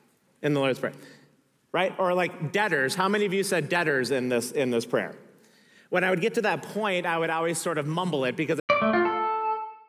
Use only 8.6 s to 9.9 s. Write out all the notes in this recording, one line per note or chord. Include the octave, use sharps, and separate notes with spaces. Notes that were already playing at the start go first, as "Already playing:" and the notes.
D5
A3
F4
A4